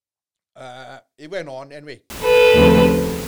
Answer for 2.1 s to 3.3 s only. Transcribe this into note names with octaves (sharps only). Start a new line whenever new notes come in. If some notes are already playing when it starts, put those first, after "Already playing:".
A4 B4
D#2 C#3 F3 A3 C4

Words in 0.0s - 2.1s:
uh, it went on anyway.